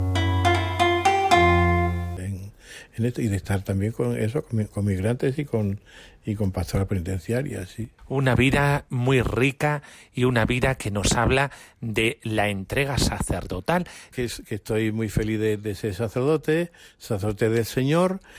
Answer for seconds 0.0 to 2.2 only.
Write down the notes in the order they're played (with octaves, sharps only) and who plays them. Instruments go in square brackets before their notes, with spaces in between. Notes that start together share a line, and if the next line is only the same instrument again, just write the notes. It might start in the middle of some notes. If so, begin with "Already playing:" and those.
Already playing: [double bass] F#2
[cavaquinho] E4
F4
E4
F4
G4
[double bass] F2 [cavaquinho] F4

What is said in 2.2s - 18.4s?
en, esto, y de estar también con eso, con migrantes y con, y con pastora penitenciaria, sí. Una vida muy rica y una vida que nos habla de la entrega sacerdotal. Que, que estoy muy feliz de, ser sacerdote, sacerdote del Señor,